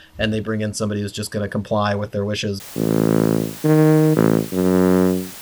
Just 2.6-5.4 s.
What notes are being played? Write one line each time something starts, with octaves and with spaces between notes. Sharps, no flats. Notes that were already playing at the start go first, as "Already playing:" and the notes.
A1
D#3
A1
F#2